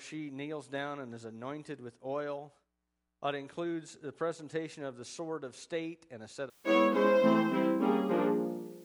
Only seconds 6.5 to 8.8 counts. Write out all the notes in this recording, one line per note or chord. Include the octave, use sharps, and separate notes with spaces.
G#3 B3 E4 C#5
G#3 C#4 E4 C5
E3 A3 C4 E4
G3 C4 E4
G3 A#3 C#4 G#4
F3 A#3 D4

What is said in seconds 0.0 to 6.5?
she kneels down and is anointed with oil. It includes the presentation of the sword of state and a set